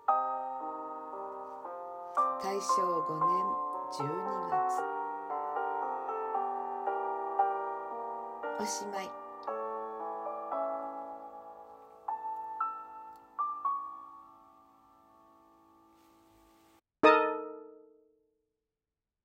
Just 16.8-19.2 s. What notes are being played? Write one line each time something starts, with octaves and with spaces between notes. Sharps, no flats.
D#4 A4 A#4 D#5 A5 D#6